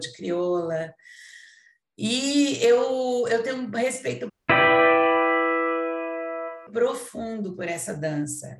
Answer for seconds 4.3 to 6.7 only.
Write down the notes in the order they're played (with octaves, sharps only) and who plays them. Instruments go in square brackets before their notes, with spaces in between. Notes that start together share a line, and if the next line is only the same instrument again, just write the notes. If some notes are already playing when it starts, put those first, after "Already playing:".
[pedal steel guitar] E4 B4 D5 G5